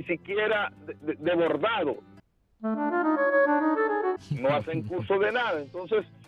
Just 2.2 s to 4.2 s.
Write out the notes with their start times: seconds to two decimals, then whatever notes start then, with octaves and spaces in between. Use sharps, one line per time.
2.62 A3
2.76 D4
2.91 F4
3.03 D#4
3.17 C#5
3.31 C#5
3.47 D4
3.60 D#4
3.76 A4
3.89 G#4
4.03 F#4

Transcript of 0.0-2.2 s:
siquiera de, de- de bordado.